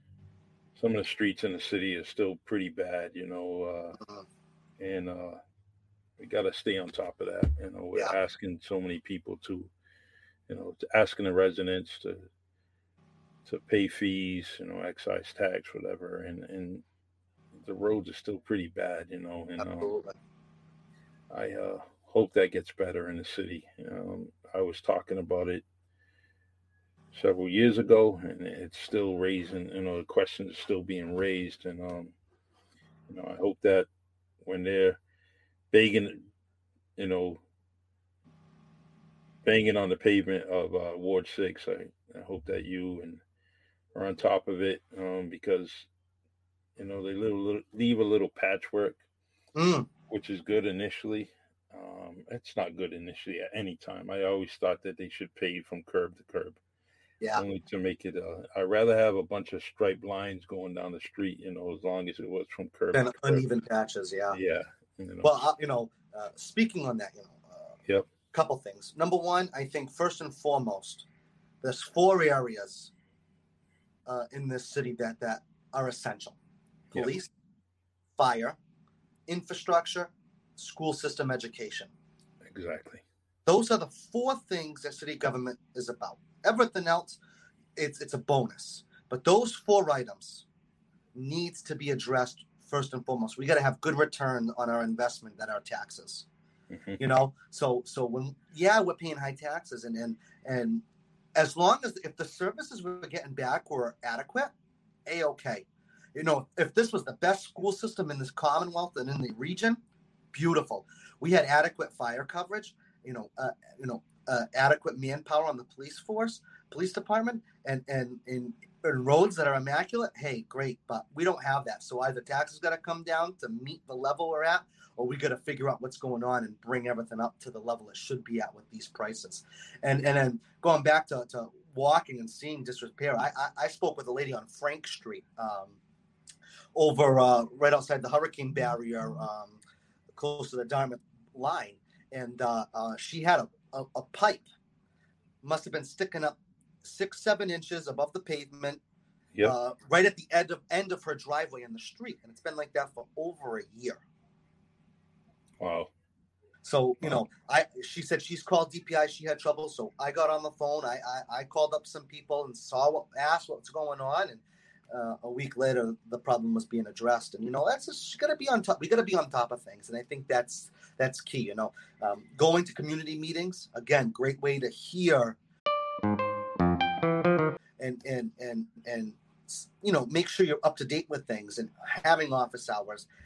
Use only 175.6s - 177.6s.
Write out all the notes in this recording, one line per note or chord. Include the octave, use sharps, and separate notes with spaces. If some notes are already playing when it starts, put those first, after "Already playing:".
D5
G#2
C5
F2
G5
E3
F3
D#3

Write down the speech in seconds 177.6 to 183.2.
and and and and you know make sure you're up to date with things and having office hours.